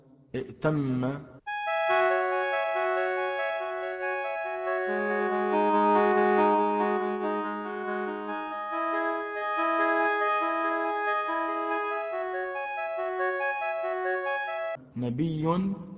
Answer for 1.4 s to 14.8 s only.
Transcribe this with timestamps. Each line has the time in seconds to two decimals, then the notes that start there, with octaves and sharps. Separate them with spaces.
1.47 G#5
1.67 E5
1.89 F#4
2.10 C#5
2.32 G#5
2.52 E5
2.75 F#4
2.96 C#5
3.17 G#5
3.38 E5
3.60 F#4
3.82 C#5
4.02 G#5
4.24 E5
4.45 F#4
4.66 C#5
4.88 G#3
5.09 F#4
5.31 G#3
5.52 D#4
5.73 G#3
5.95 F#4
6.15 G#3
6.37 D#4
6.58 G#3
6.80 F#4
7.01 G#3
7.23 D#4
7.44 G#3
7.64 F#4
7.87 G#3
8.07 D#4
8.28 G#5
8.50 D#5
8.72 E4
8.93 G#4
9.14 G#5
9.36 D#5
9.57 E4
9.79 G#4
10.00 G#5
10.21 D#5
10.41 E4
10.64 G#4
10.84 G#5
11.07 D#5
11.28 E4
11.48 G#4
11.70 G#5
11.91 E5
12.12 F#4
12.33 C#5
12.55 G#5
12.77 E5
12.98 F#4
13.19 C#5
13.40 G#5
13.61 E5
13.83 F#4
14.05 C#5
14.26 G#5
14.47 E5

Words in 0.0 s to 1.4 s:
ائتم